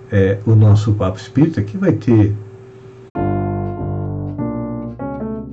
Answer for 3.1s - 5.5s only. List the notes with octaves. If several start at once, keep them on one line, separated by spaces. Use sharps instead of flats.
G1 G2 D3 F4
G1 G2 D3
B1 A#2 D4
C#2 B2 C#4
A3